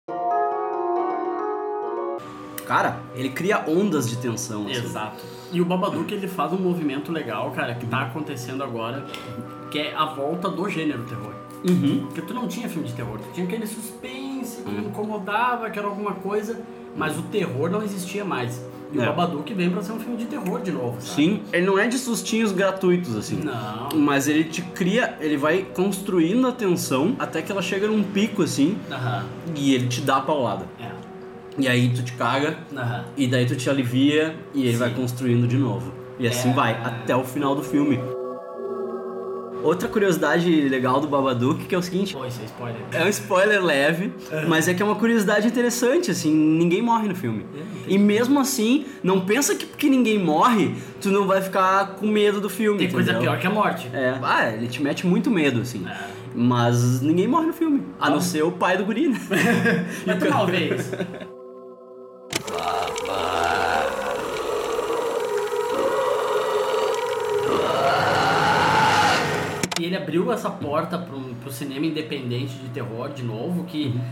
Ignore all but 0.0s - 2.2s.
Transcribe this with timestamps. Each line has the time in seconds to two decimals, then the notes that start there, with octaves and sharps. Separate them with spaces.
0.08 F3 A#3 F4 A#4
0.31 G#4
0.51 F#4
0.73 F4
0.96 A#3 D#4 F#4
1.10 F4
1.25 F#4
1.39 G#4
1.82 A#3 F4
1.97 C#5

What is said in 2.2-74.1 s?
Cara, ele cria ondas de tensão, assim. Exato. E o Babadook ele faz um movimento legal, cara, que tá acontecendo agora, que é a volta do gênero terror. Uhum. Porque tu não tinha filme de terror, tu tinha aquele suspense que incomodava, que era alguma coisa, mas o terror não existia mais. E É. o Babadook vem pra ser um filme de terror de novo, sabe? Sim, ele não é de sustinhos gratuitos, assim. Não. Mas ele te cria, ele vai construindo a tensão até que ela chega num pico, assim, Aham. e ele te dá a paulada. É. E aí tu te caga, Aham. E daí tu te alivia e ele Sim. vai construindo de novo. E assim É. vai, até o final do filme. Outra curiosidade legal do Babadook que é o seguinte, Pô, isso é spoiler. é um spoiler leve, mas é que é uma curiosidade interessante, assim, ninguém morre no filme. É, E mesmo assim, não pensa que porque ninguém morre, tu não vai ficar com medo do filme, Tem coisa entendeu? pior que a morte. É, ah, ele te mete muito medo, assim. É. Mas ninguém morre no filme, a não ser o pai do guri, né? Mas tu abriu essa porta pro, pro cinema independente de terror de novo, que Uhum.